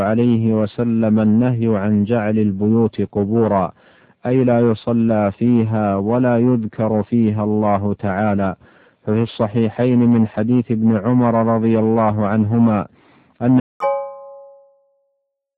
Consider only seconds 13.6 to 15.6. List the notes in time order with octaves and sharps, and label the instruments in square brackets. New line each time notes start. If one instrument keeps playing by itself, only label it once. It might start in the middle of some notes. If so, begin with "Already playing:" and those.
[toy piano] C#5 G#5 C6 D#6